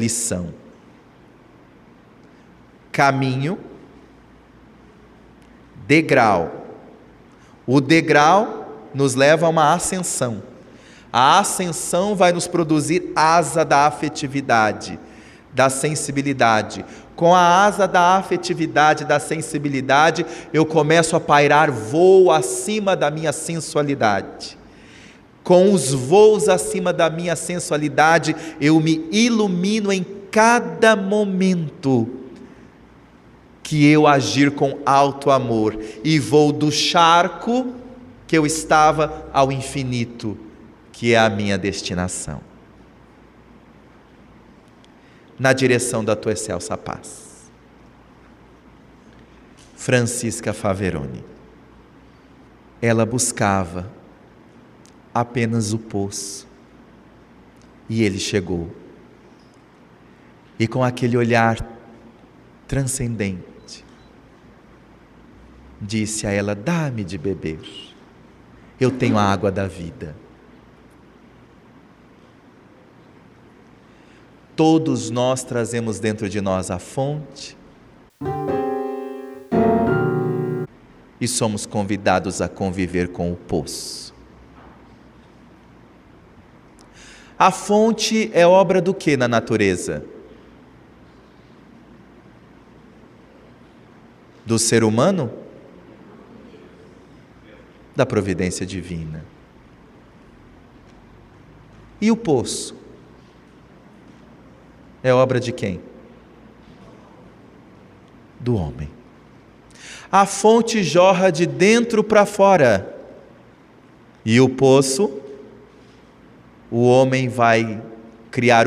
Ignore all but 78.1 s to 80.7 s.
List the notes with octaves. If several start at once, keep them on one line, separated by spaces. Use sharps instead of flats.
D3 G4
C4 C#4 G4 G#4
B1 F2 F#3 A3 A#3
B2 D3 D#3 F#3 G4 F6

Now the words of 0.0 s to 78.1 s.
lição. Caminho, degrau. O degrau nos leva a uma ascensão. A ascensão vai nos produzir asa da afetividade, da sensibilidade. Com a asa da afetividade, da sensibilidade, eu começo a pairar voo acima da minha sensualidade com os voos acima da minha sensualidade, eu me ilumino em cada momento que eu agir com alto amor e vou do charco que eu estava ao infinito, que é a minha destinação. Na direção da tua excelsa paz. Francisca Faveroni. Ela buscava apenas o poço. E ele chegou. E com aquele olhar transcendente, disse a ela: Dá-me de beber, eu tenho a água da vida. Todos nós trazemos dentro de nós a fonte